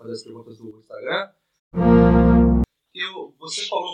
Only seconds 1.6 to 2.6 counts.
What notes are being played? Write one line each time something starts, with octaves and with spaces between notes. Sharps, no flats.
C2 A#2 F3 A#3